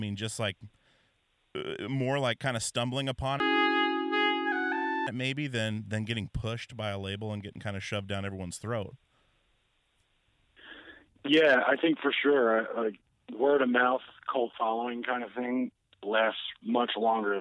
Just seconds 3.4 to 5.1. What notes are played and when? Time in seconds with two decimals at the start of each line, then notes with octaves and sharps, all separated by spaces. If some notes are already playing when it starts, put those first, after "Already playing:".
Already playing: C#4 E4 F#4 G#4
3.53 D4 F#4
4.12 G#4
4.46 G#5
4.52 F#5
4.72 A5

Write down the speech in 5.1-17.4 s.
it, maybe than than getting pushed by a label and getting kind of shoved down everyone's throat. Yeah, I think for sure, uh, like word of mouth, cult following kind of thing lasts much longer